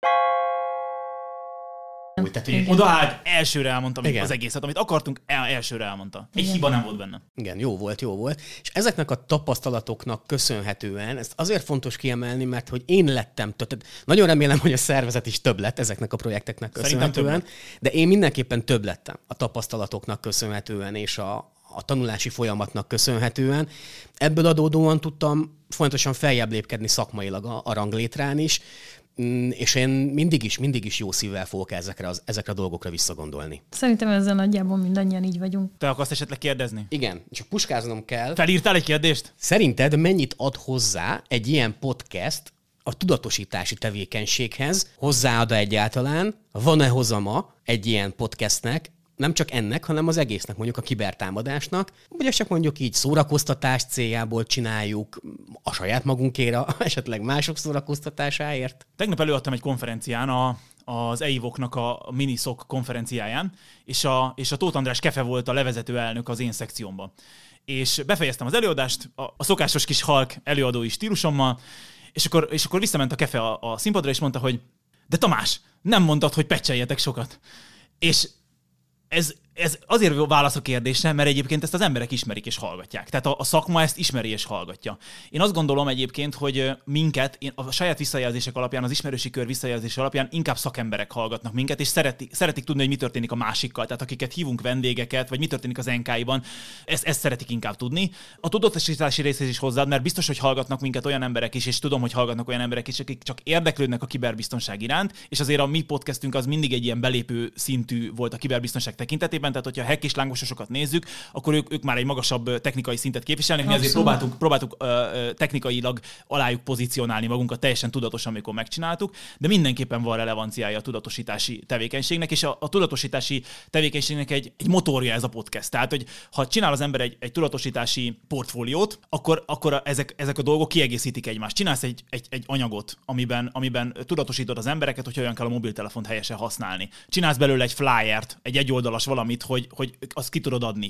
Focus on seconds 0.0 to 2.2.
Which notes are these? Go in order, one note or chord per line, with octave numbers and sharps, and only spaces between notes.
C5 F5 G#5 C#6 B6